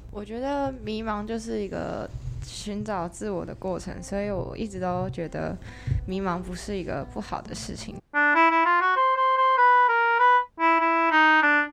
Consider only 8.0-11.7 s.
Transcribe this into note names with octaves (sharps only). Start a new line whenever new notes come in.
D4
E4
E4
F4
F#4
C5
C5
C5
B4
A#4
B4
E4
E4
D#4
D4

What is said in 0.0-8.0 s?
我觉得迷茫就是一个。寻找自我的过程，所以我一直都觉得迷茫不是一个不好的事情。